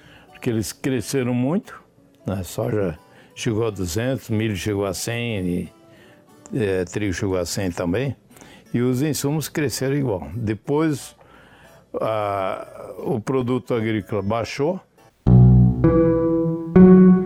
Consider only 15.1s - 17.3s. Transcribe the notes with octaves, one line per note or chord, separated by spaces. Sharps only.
B1
E3
F#3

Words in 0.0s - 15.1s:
porque eles cresceram muito, né? soja chegou a 200, milho chegou a 100 e é, trigo chegou a 100 também, e os insumos cresceram igual. Depois, a, o produto agrícola baixou,